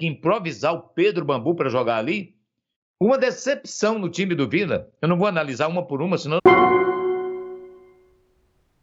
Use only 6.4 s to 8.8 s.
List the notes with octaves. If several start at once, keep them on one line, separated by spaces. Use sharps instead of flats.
F#4 C6